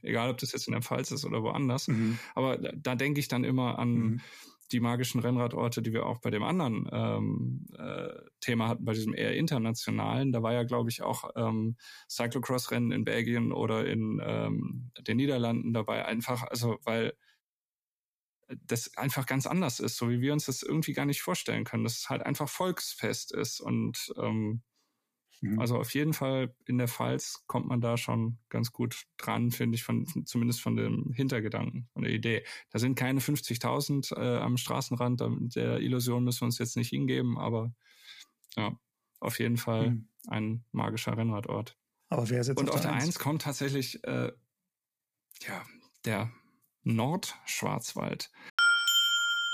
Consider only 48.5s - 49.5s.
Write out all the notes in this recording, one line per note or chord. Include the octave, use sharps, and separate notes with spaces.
F6
G7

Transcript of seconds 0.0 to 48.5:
Egal, ob das jetzt in der Pfalz ist oder woanders. Mhm. Aber da, da denke ich dann immer an mhm die magischen Rennradorte, die wir auch bei dem anderen ähm, äh, Thema hatten, bei diesem eher internationalen. Da war ja, glaube ich, auch ähm, Cyclocross-Rennen in Belgien oder in ähm, den Niederlanden dabei. Einfach, also weil das einfach ganz anders ist, so wie wir uns das irgendwie gar nicht vorstellen können, dass es halt einfach Volksfest ist und ähm, Mhm. Also auf jeden Fall in der Pfalz kommt man da schon ganz gut dran, finde ich, von, zumindest von dem Hintergedanken, von der Idee. Da sind keine 50.000 äh, am Straßenrand, der Illusion müssen wir uns jetzt nicht hingeben, aber ja, auf jeden Fall mhm. ein magischer Rennradort. Aber wer ist jetzt Und auf der Eins kommt tatsächlich äh, ja der Nordschwarzwald.